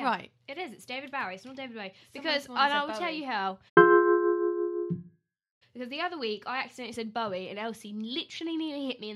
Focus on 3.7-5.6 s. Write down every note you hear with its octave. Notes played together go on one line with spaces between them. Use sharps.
F4 G#4 C6 E6 G6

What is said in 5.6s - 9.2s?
Because the other week I accidentally said Bowie, and Elsie literally nearly hit me in